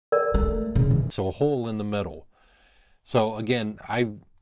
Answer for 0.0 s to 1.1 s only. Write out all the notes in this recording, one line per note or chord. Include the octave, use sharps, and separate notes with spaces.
A#4 D5
A3
C#3 C#4
E3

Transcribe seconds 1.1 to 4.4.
so a hole in the middle. So again, I